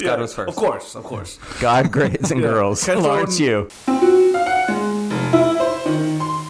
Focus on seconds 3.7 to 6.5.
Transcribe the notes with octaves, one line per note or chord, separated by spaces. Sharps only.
C4
F#4
F5
F#5
G#3
F1
E4
C5
D#3
C6